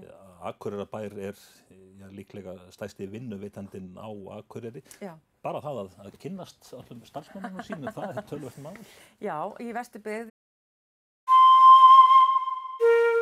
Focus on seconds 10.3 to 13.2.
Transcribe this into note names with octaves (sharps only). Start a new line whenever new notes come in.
C6
A#4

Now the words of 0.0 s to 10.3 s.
-huh. Akureyra-bær er já, líklega stæsti vinnuveitandin á Akureyri já. bara það að, að kynnast allum starfsmenninu sínu, það er tölvöld maður Já, í Vesturbygð